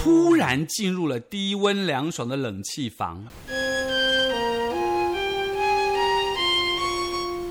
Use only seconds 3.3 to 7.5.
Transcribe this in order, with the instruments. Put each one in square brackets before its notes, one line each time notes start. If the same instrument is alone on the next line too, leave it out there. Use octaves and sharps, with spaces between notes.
[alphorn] C4 [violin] G#6
[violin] G6
[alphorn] A#3 [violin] A#5
[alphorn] F4 [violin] G#5
[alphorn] G4 [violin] G5
[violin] G#5
A#5
[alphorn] F4 [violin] C6
[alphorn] F4 [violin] C#6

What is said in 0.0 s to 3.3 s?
突然进入了低温凉爽的冷气房。